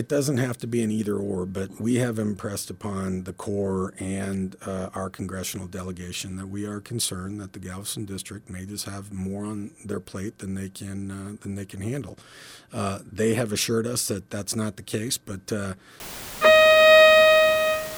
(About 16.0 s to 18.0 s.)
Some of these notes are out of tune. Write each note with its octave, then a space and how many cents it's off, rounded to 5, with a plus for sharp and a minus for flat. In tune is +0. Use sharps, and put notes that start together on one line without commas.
D#5 +15